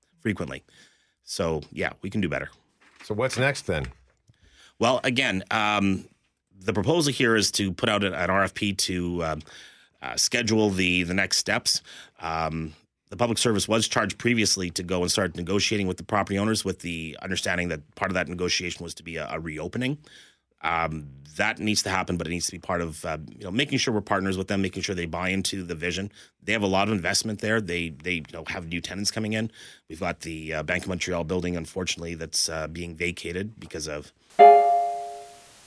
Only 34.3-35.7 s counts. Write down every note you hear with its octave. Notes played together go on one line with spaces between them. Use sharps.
G#4 D5 F5 G#5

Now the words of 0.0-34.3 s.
frequently. So yeah, we can do better. So, what's next then? Well, again, um, the proposal here is to put out an, an RFP to um, uh, schedule the the next steps. Um, the public service was charged previously to go and start negotiating with the property owners, with the understanding that part of that negotiation was to be a, a reopening. Um, that needs to happen, but it needs to be part of uh, you know making sure we're partners with them, making sure they buy into the vision. They have a lot of investment there. They they you know have new tenants coming in. We've got the uh, Bank of Montreal building, unfortunately, that's uh, being vacated because of